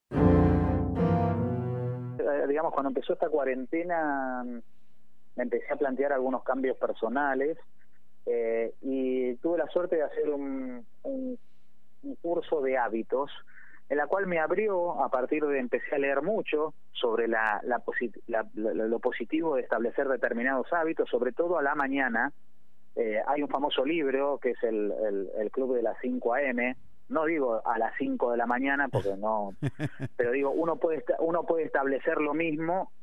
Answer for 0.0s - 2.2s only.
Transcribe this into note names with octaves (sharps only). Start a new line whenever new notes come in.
B1 F2 G#2 D3 F3 C4
G2 E3 F3 A#3
B2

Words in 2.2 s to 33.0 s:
digamos, cuando empezó esta cuarentena, mm, me empecé a plantear algunos cambios personales eh, y tuve la suerte de hacer un, curso de hábitos en la cual me abrió a partir de empecé a leer mucho sobre la, la- la- lo positivo de establecer determinados hábitos, sobre todo a la mañana. Eh, hay un famoso libro que es el, el, el Club de las 5 AM. No digo a las 5 de la mañana porque no, pero digo uno puede uno puede establecer lo mismo.